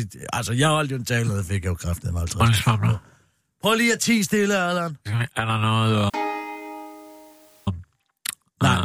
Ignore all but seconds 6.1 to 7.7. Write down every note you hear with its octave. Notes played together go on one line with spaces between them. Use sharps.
D#4 G#4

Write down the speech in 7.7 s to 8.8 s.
Øh... Nej.